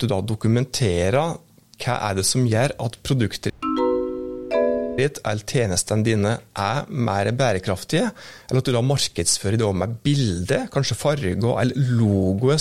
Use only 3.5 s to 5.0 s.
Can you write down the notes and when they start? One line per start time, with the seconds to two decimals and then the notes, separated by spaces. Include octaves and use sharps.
3.62 C4 D#4 E6
3.77 F#4 B4 A#5 C6
4.51 B3 G#4 B4 D5 E5